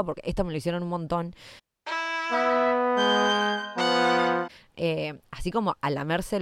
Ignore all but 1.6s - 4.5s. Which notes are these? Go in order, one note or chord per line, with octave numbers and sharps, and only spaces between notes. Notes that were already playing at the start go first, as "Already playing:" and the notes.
E4
B3 E5
G#3 G6
F3 B3 F#5